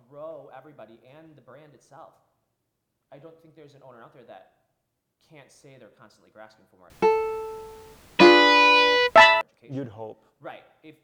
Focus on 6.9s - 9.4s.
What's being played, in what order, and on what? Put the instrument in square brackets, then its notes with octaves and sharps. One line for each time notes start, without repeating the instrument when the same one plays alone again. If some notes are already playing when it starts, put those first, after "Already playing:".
[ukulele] A4
[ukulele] D4 F4 G#4 [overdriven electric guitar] B4
[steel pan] E5 A5 B5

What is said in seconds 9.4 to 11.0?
education. You'd hope, Right. If